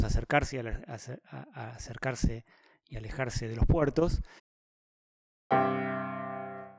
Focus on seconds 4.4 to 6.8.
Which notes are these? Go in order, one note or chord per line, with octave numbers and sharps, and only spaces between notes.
G2 C3 E5 G5